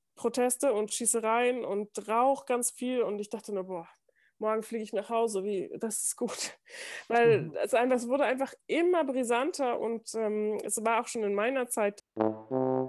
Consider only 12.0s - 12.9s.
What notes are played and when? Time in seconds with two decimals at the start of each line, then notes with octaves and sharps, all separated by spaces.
12.17 A2
12.51 C3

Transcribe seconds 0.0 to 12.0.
Proteste und Schießereien und Rauch ganz viel und ich dachte nur, boah, morgen fliege ich nach Hause, wie, das ist gut. Weil mhm. es, es wurde einfach immer brisanter und ähm, es war auch schon in meiner Zeit,